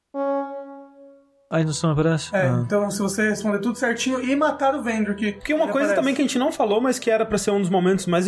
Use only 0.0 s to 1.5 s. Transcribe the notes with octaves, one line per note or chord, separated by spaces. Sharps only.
C#4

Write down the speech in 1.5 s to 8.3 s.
Aí no som aparece? É, Ah. então se você responder tudo certinho e matar o Vendrick. Porque uma ele coisa aparece. também que a gente não falou, mas que era pra ser um dos momentos mais